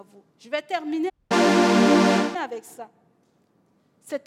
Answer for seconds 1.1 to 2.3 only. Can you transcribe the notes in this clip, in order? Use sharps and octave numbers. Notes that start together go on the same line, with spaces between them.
G3 A#3 D4 F4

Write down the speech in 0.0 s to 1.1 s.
vous. Je vais terminer